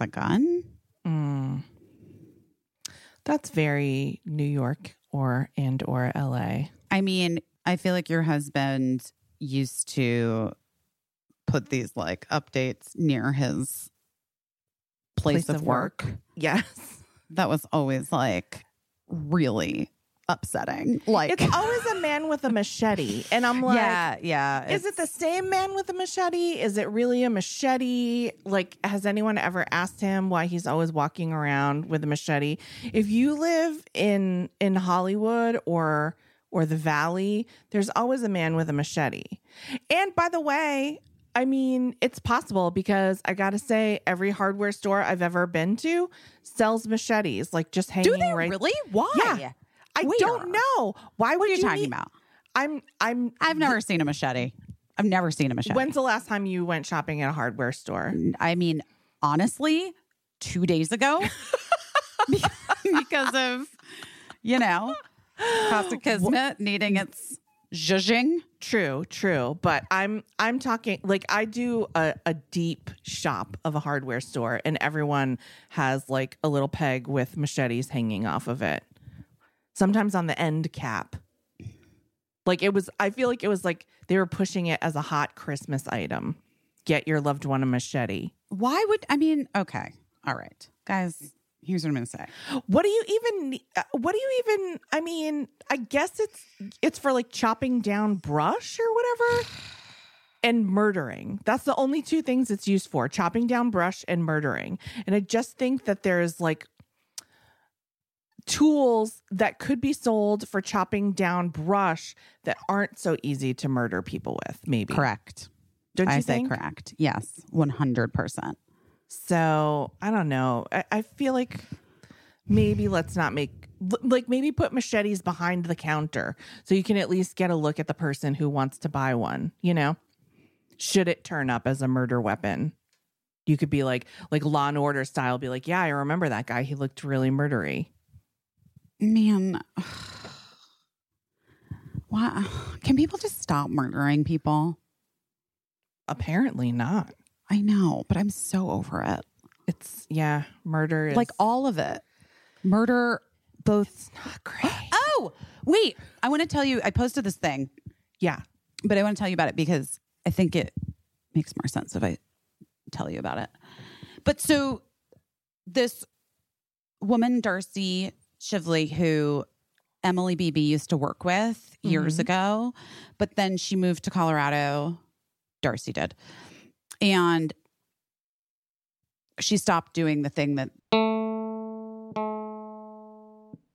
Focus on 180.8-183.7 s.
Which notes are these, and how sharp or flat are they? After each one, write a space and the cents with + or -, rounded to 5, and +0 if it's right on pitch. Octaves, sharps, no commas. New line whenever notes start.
A3 +5
A3 -40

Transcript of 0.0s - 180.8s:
a gun. Mm. That's very New York or and or LA. I mean, I feel like your husband used to put these like updates near his place, of, work. Yes. That was always like really upsetting. Like, It's always a man with a machete. And I'm like, yeah, yeah. is it the same man with a machete? Is it really a machete? Like, has anyone ever asked him why he's always walking around with a machete? If you live in in Hollywood or or the Valley, there's always a man with a machete. And by the way, I mean, it's possible because I gotta say, every hardware store I've ever been to sells machetes, like just hanging Do they right. really? Why? Yeah. I Where? don't know. Why What are you talking need- about? I'm I'm I've never seen a machete. I've never seen a machete. When's the last time you went shopping at a hardware store? I mean, honestly, two days ago, because of you know, Casa Kismet needing its zhuzhing. True, true. But I'm I'm talking like I do a, a deep shop of a hardware store and everyone has like a little peg with machetes hanging off of it. Sometimes on the end cap. Like it was I feel like it was like they were pushing it as a hot Christmas item. Get your loved one a machete. Why would I mean? Okay, all right, guys. Here's what I'm going to say. What do you even uh, what do you even I mean, I guess it's it's for like chopping down brush or whatever and murdering. That's the only two things it's used for, chopping down brush and murdering. And I just think that there's like tools that could be sold for chopping down brush that aren't so easy to murder people with, maybe. Correct. Don't you I say think? correct. Yes, 100%. So I don't know. I, I feel like maybe let's not make like maybe put machetes behind the counter so you can at least get a look at the person who wants to buy one. You know, should it turn up as a murder weapon? You could be like like Law and Order style. Be like, yeah, I remember that guy. He looked really murdery. Man, why can people just stop murdering people? Apparently not. I know, but I'm so over it. It's yeah, murder is Like all of it. Murder both not great. Oh, wait. I want to tell you I posted this thing, yeah. but I want to tell you about it because I think it makes more sense if I tell you about it. But so this woman Darcy Shively who Emily Beebe used to work with years mm-hmm. ago, but then she moved to Colorado. Darcy did. And she stopped doing the thing that